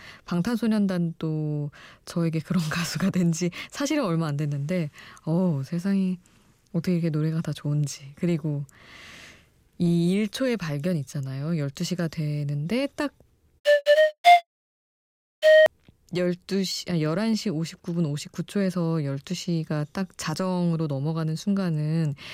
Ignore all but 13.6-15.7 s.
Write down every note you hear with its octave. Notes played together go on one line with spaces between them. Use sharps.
D5
D5
D#5
F5
D#5